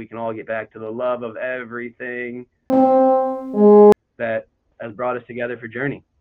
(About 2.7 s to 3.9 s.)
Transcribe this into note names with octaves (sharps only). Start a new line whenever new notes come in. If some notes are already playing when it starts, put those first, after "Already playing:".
Already playing: C4
G#3